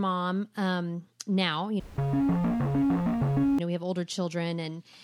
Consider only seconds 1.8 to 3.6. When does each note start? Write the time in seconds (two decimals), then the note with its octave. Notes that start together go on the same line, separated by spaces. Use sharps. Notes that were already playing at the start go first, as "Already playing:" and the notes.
1.98 C#3
2.13 C#4
2.29 F3
2.44 A#3
2.60 C#3
2.75 C#4
2.90 F3
3.06 A#3
3.21 C#3
3.37 C#4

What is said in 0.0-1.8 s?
mom um, now. You